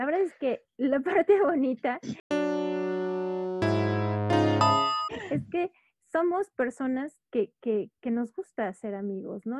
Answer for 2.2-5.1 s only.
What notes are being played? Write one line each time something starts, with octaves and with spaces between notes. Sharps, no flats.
F#3 D4
G#2 E4
C#3 D#4 F4
E5 A5 B5 D#6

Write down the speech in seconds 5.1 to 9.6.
es que somos personas que, que, que nos gusta ser amigos, ¿no?